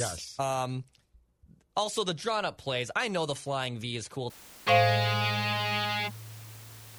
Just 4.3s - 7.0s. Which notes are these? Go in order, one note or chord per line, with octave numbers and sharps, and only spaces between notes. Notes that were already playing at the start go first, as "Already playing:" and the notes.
A2 G#3 C5 F5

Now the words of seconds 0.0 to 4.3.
Yes. Um, also, the drawn up plays. I know the flying V is cool.